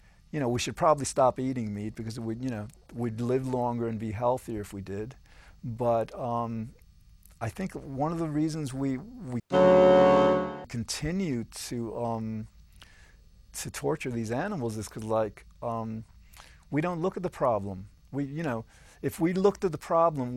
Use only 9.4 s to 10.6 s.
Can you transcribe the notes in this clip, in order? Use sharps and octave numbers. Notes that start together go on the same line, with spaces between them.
D2 C#3 F#3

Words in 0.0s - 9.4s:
you know, we should probably stop eating meat because we, you know, we'd live longer and be healthier if we did. But um, I think one of the reasons we we